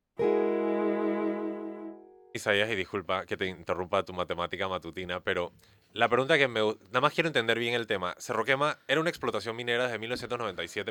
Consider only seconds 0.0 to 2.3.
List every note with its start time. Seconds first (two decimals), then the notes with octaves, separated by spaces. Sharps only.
0.19 G#3 E4 F#4 G#4 A#4